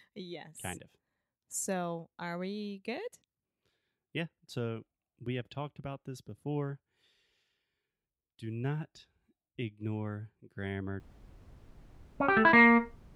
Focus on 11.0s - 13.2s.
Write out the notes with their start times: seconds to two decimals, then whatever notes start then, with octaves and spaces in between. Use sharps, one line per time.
12.20 C#4
12.28 G4
12.37 A3
12.45 E4
12.53 A#3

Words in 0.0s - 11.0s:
yes. Kind of. So, are we good? Yeah. So we have talked about this before. Do not ignore grammar.